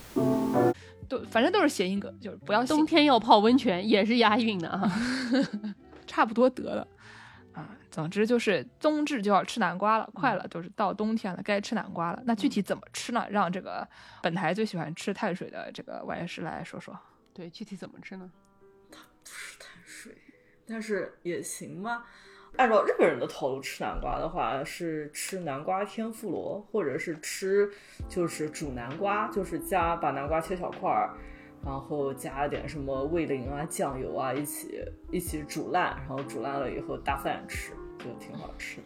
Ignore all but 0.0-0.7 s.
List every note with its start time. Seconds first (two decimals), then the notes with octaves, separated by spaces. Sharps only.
0.16 C3 E3 A3 E4 G4
0.53 B2 B3 D4 F4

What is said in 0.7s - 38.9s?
都反正都是谐音梗，就是不要冬天要泡温泉也是押韵的啊，差不多得了啊。总之就是冬至就要吃南瓜了，快了，就是到冬天了，该吃南瓜了。那具体怎么吃呢？让这个本台最喜欢吃碳水的这个外师来说说。对，具体怎么吃呢？它不是碳水，但是也行吧。按照日本人的套路吃南瓜的话，是吃南瓜天妇罗，或者是吃就是煮南瓜，就是加把南瓜切小块儿，然后加了点什么味淋啊、酱油啊，一起一起煮烂，然后煮烂了以后搭饭吃，就挺好吃的。